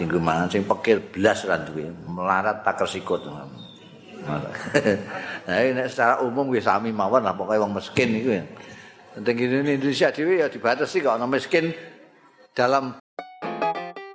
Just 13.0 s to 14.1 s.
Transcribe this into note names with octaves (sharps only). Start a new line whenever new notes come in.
F#5
E3 G#3 A3 C4 F4
E3 G#4 E5
F3 F4 G4
G4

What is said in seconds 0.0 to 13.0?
dienggo mangan sing pekir blas ra duwe melarat tak kersikut. Nah, nek secara umum wis sami mawon lah pokoke wong miskin iku ya. Teng Indonesia dhewe ya dibatasi kok ana miskin dalam